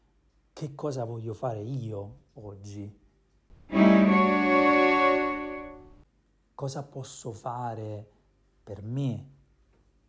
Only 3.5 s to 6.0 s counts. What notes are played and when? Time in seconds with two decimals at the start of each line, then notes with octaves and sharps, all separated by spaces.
3.73 G3 A3 C#4 D#4 E4
4.08 D4 F#4 C#5